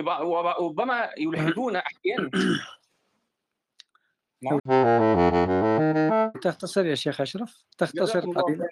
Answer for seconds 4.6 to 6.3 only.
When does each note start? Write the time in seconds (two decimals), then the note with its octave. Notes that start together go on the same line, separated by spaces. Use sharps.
4.68 C3
4.84 A#2
4.99 A2
5.15 F2
5.31 F2
5.46 F#2
5.62 A2
5.78 D#3
5.94 D#3
6.10 A3